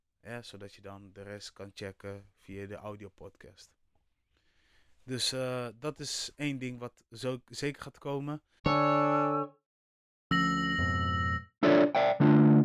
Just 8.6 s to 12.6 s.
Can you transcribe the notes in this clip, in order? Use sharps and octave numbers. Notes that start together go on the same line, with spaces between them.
D3 D4 C#5 G5 G#5 E6
D2 F3 C#4 E6 A#6 F#7
F2 G#2 B2
D4 F4 A4 C#5 D5 E5
D5 E5 G5
D3 A3 D4 F4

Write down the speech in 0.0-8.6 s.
Hè, zodat je dan de rest kan checken via de audio podcast. Dus uh, dat is één ding wat zo zeker gaat komen.